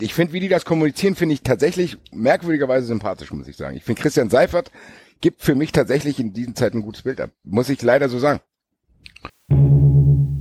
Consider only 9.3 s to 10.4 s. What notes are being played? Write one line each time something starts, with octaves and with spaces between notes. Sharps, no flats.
D2 C#3